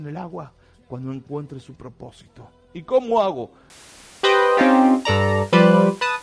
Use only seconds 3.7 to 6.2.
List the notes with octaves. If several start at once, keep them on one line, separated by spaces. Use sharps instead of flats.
G4 B4 C5 D#5 G5
C4 C#4 D#4 F4 G4
G2 A4 D5 A#5
F3 G3 B4 C5 D5
B4 A5 D#6